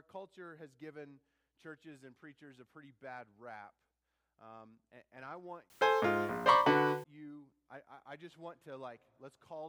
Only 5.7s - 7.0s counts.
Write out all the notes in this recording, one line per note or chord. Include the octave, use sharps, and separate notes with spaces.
A4 C5 G#5
G#2 F4
A#1
C5 D5 A#5 B5 C#6 D6
D3 F#4 B4